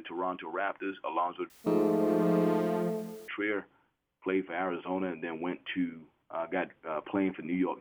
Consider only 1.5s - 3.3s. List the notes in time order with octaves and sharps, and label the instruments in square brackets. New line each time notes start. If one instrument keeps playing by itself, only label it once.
[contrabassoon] G#2 [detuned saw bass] F3 [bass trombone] A3